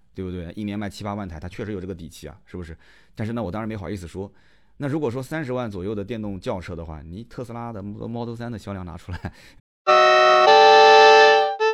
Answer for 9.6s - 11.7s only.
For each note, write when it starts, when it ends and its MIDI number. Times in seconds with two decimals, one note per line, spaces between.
9.88 10.45 66
9.88 10.45 75
9.88 10.45 88
10.47 11.51 69
10.47 11.51 74
10.47 11.51 79
11.60 11.69 69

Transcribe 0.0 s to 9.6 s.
对不对？一年卖七八万台，它确实有这个底气啊，是不是？但是呢，我当然没好意思说。那如果说三十万左右的电动轿车的话，你特斯拉的 Model 3的销量拿出来，